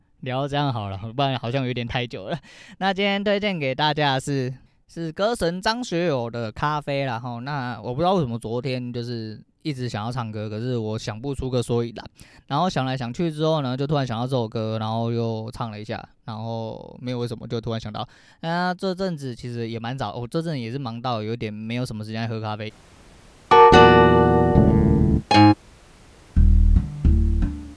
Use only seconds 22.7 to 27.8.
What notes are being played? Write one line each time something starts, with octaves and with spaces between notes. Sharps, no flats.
F#4 A#4 A5 D6
E2 A#2 F#3 F#4 D5
D#1 C#2 A2
G#2 G#5
D#1
D3
D1
D4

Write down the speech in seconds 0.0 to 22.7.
聊这样好了，不然好像有点太久了。那今天推荐给大家是是歌神张学友的咖啡啦齁。那我不知道为什么昨天就是。一直想要唱歌，可是我想不出个所以然。然后想来想去之后呢，就突然想到这首歌，然后又唱了一下，然后没有为什么，就突然想到，啊，这阵子其实也蛮早，我、哦、这阵也是忙到有点没有什么时间喝咖啡。